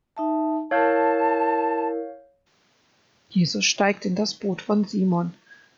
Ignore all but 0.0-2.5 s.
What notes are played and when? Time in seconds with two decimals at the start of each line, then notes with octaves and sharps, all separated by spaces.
0.17 D#4 E5 A5
0.71 E4 A#4 C#5 F5 A5 G6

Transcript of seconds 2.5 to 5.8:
Jesus steigt in das Boot von Simon.